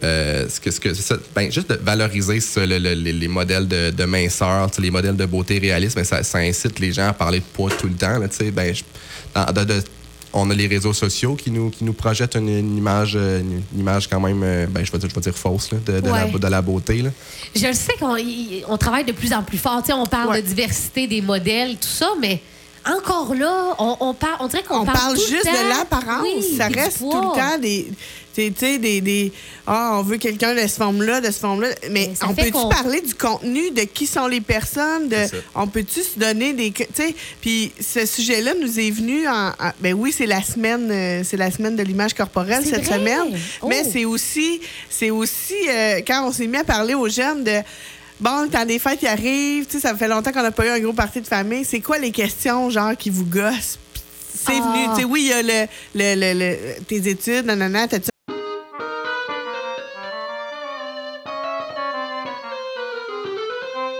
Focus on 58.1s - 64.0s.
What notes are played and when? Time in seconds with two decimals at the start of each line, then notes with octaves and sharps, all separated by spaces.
58.30 D#4 G#4
58.73 D4
58.79 D#4 A#4
59.05 B4
59.28 D4 B4
59.46 A#3
59.54 C5
59.62 A#3
59.78 C#5
59.95 G3
60.03 D5
60.12 A3
60.28 A#3
60.51 D4
60.64 C#4
60.78 C4
61.26 C#4 D#5
61.44 E5
61.60 D#5
61.71 D#5
61.76 C#4 D5
61.93 C4
62.10 C4
62.26 B3 C#5
62.43 A#3
62.51 C5
62.76 A#3 B4
62.92 B3 A#4
63.09 C4 G#4
63.25 G4
63.37 A4
63.50 B4
63.63 C5
63.75 C4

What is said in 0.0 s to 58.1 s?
euh, ce que, ce que, c'est ça. Ben, juste de valoriser ça, le- le- les, les modèles de, de minceur, les modèles de beauté réalistes, ben, ça, ça incite les gens à parler de poids tout le temps. Là, ben, je- dans- de- de- on a les réseaux sociaux qui nous, qui nous projettent une, une image, euh, une, une image quand même, euh, ben, je vais dire, je vais dire fausse, là, de, de la, Ouais. de la beauté. Là. Je le sais qu'on on travaille de plus en plus fort. On parle Ouais. de diversité des modèles, tout ça, mais encore là, on, on, parle, on dirait qu'on On parle, parle tout le juste temps- de l'apparence. Oui, ça reste tout le temps des. Tu sais, des, des. Ah, on veut quelqu'un de cette forme-là, de cette forme-là. Mais on peut-tu qu'on- parler du contenu, de qui sont les personnes? De, on peut-tu se donner des. Tu sais, puis ce sujet-là nous est venu en. en- ben oui, c'est la semaine, euh, c'est la semaine de l'image corporelle C'est cette vrai? semaine. Oh. Mais c'est aussi, c'est aussi euh, quand on s'est mis à parler aux jeunes de. Bon, le temps des fêtes qui arrive, tu sais, ça fait longtemps qu'on n'a pas eu un gros party de famille. C'est quoi les questions, genre, qui vous gossent? C'est Ah. venu, tu sais, oui, il y a le, le, le- le- tes études, nanana, t'as-tu